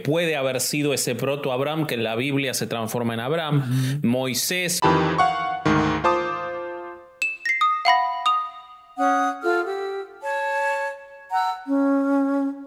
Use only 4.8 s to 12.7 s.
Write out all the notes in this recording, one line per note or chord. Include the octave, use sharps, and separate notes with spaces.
F2 D#3 E3 G4 A5 B5
F5 F#5 C#6
D2 G#2 D#3
F4 C5 A5 D6 D#6
E7
A#6 C7
D#6
F5 F#5 B5 A#6
D#6 F7
C#4 F#5 D#6
F4 A4 E6 F6
G4 E6
C#5 A5
F#5 A#5 E6
C#4